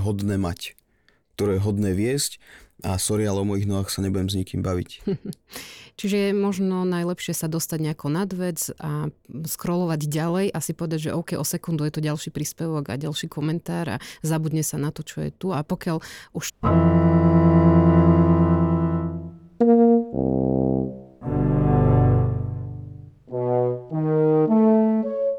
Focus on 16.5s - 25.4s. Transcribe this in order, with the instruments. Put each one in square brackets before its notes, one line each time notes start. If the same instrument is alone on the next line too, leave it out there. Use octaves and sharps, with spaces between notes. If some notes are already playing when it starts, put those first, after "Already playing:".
[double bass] F2 E3
[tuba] A#3
C2
[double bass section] G1 B2 D3
[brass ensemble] B2
D#3
A3
C#5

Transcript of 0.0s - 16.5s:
hodné mať, ktoré je hodné viesť a sorry, ale o mojich nohách sa nebudem s nikým baviť. Čiže je možno najlepšie sa dostať nejako nad vec a scrollovať ďalej a si povedať, že OK, o sekundu je to ďalší príspevok a ďalší komentár a zabudne sa na to, čo je tu. A pokiaľ už